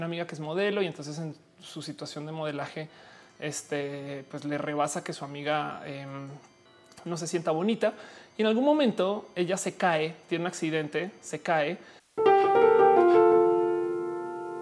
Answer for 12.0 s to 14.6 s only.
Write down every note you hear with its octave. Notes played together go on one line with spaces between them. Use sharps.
A4
G4
G4
A#4
A4
G4
F4
A4
A4